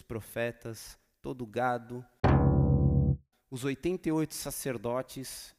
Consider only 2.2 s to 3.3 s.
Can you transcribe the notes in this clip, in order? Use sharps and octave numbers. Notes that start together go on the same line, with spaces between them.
F1 C#2